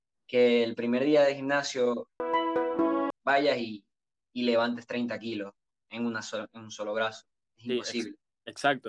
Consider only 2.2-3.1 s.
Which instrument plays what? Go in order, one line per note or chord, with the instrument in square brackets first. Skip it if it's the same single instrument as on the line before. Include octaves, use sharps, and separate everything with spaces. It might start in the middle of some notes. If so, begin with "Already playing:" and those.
Already playing: [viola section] E4 [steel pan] B4
[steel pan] B5
B4
[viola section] C#4 [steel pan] E4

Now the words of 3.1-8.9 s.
vayas y, levantes 30 kilos en, una en un solo brazo. Es imposible. exacto,